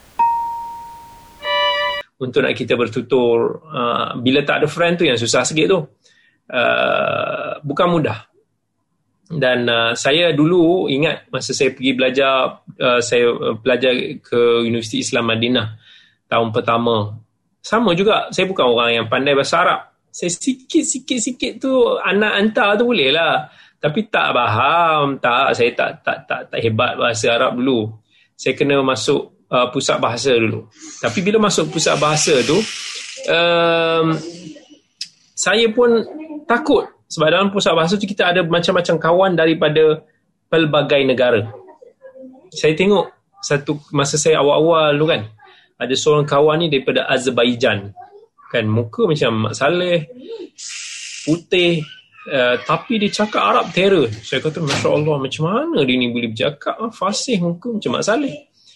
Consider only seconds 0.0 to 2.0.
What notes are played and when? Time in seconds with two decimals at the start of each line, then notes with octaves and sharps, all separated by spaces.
0.19 A#5
1.43 D5 B5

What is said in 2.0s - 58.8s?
untuk nak kita bertutur uh, bila tak ada friend tu yang susah sikit tu. Uh, bukan mudah. Dan uh, saya dulu ingat masa saya pergi belajar uh, saya belajar ke Universiti Islam Madinah tahun pertama. Sama juga saya bukan orang yang pandai bahasa Arab. Saya sikit-sikit-sikit tu anak hantar tu boleh lah. Tapi tak faham tak saya tak tak tak, tak hebat bahasa Arab dulu. Saya kena masuk uh, pusat bahasa dulu. Tapi bila masuk pusat bahasa tu, um, saya pun takut sebab dalam pusat bahasa tu kita ada macam-macam kawan daripada pelbagai negara. Saya tengok satu masa saya awal-awal tu kan, ada seorang kawan ni daripada Azerbaijan. Kan muka macam Mak Saleh, putih, Uh, tapi dia cakap Arab terror. Saya kata, Masya Allah, macam mana dia ni boleh bercakap? Fasih muka macam Mak Saleh.